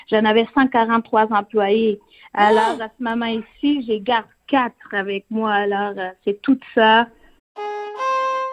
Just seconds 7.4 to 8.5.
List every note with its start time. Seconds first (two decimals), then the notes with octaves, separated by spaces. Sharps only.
7.57 G#4
7.96 C5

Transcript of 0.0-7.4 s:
j'en avais 143 employés. Alors, à ce moment ici, j'ai gardé quatre avec moi. Alors, euh, c'est tout ça.